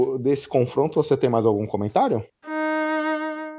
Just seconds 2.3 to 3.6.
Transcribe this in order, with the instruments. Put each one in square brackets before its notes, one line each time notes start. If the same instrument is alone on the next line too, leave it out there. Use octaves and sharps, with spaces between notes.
[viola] D#4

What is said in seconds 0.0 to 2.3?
desse confronto, você tem mais algum comentário?